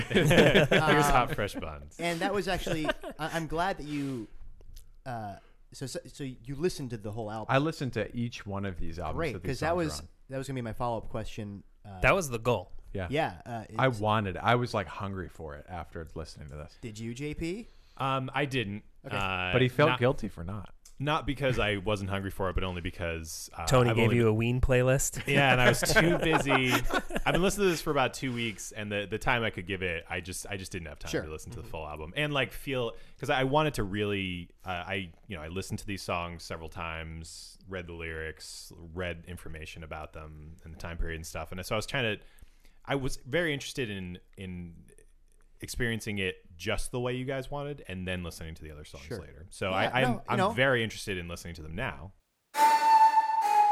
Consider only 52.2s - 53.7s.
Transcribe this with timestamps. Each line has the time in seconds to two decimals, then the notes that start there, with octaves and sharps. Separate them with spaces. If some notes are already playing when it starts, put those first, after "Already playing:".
52.56 A5
53.43 G#5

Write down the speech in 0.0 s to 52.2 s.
Here's Um, hot fresh buns. and that was actually I, I'm glad that you uh, so, so so you listened to the whole album. I listened to each one of these albums. Great, that these because that songs was on. that was gonna be my follow up question. Uh, That was the goal. yeah, yeah. Uh, I it's- wanted. I was like hungry for it after listening to this, did you, JP? Um, I didn't. Uh, but he felt not, guilty for not. Not because I wasn't hungry for it, but only because uh, Tony I've gave only you been- a Ween playlist. Yeah, and I was too busy. I've been listening to this for about two weeks, and the the time I could give it, I just I just didn't have time Sure. to listen to the full album and like feel because I wanted to really uh, I you know I listened to these songs several times, read the lyrics, read information about them and the time period and stuff, and so I was trying to. I was very interested in in experiencing it just the way you guys wanted, and then listening to the other songs Sure. later. So Yeah, I, I'm no, you I'm know. very interested in listening to them now.